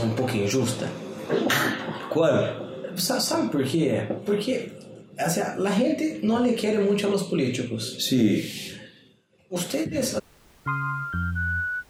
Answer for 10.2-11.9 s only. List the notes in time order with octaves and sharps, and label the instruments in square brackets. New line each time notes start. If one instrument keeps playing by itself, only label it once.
[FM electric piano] C#3 C6 D#6 [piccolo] F6
[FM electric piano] F2 G6
[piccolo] F#6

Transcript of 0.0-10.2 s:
um pouco injusta? ¿Cuál? Sa- Sabe por quê? Porque o sea, a gente não lhe quer muito a los políticos. Sí, Ustedes, o